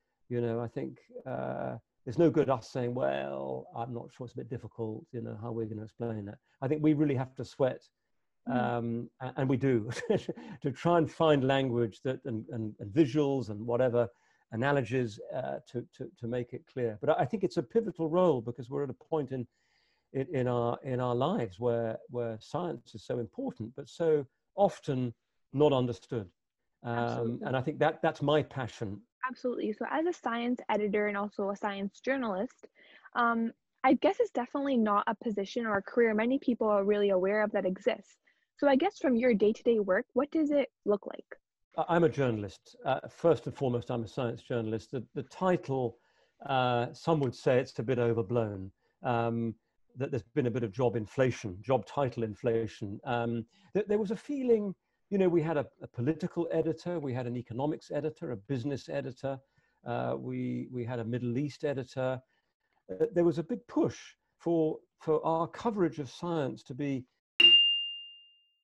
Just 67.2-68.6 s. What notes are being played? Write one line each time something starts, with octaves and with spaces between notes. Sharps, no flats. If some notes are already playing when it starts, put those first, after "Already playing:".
F7